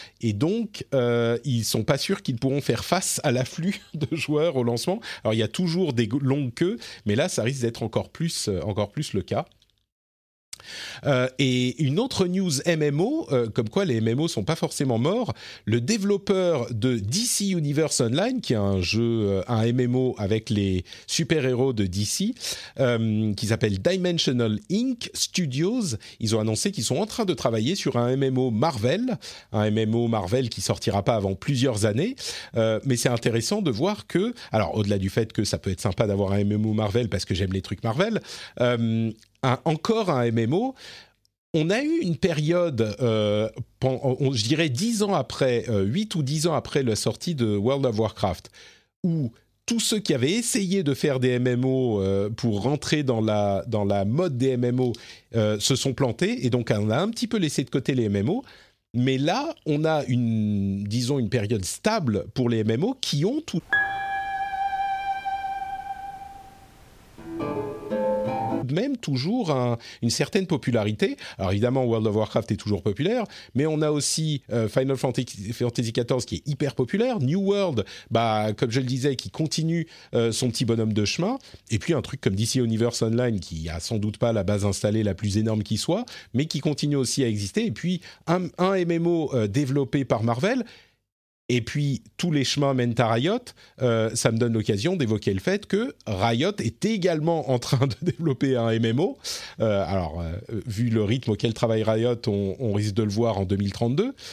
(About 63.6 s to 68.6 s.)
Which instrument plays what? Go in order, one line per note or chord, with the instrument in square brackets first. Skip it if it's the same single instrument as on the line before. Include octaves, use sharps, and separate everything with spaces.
[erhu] G5 [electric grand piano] G#6
[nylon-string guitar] E2
G2 D3 B3 E4 D5 G#5
G#4
G#3 A3 C5 C#5
A2 C3 F#3 G5 G#5
B3 C#4 E4 B4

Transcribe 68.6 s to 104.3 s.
de même toujours une certaine popularité. Alors évidemment, World of Warcraft est toujours populaire, mais on a aussi euh, Final Fantasy, XIV qui est hyper populaire, New World, bah, comme je le disais, qui continue euh, son petit bonhomme de chemin, et puis un truc comme DC Universe Online qui a sans doute pas la base installée la plus énorme qui soit, mais qui continue aussi à exister, et puis un, MMO euh, développé par Marvel et puis tous les chemins mènent à Riot, euh, ça me donne l'occasion d'évoquer le fait que Riot est également en train de développer un MMO. Euh, alors, euh, vu le rythme auquel travaille Riot, on, risque de le voir en 2032,